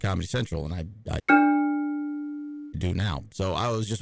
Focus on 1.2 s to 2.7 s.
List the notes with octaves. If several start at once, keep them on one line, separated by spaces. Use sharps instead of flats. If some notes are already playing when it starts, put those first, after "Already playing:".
D4 F6 C#7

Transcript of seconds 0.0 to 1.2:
Comedy Central, and I, I